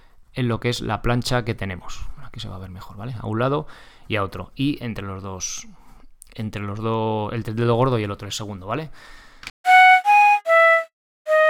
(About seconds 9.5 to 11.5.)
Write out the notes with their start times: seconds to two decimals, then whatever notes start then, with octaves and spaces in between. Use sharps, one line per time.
9.66 F#5
10.06 G#5
10.47 E5
11.28 D#5